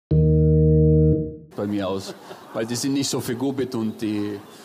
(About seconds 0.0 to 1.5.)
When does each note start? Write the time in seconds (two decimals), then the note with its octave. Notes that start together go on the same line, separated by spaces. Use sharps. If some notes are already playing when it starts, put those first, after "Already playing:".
0.11 D#2 D#3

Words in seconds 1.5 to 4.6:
bei mir aus. Weil die sind nicht so figurbetont, die